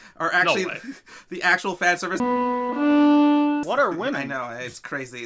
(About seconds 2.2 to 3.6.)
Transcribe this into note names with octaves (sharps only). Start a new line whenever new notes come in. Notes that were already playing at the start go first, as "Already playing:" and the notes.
Already playing: B3
D4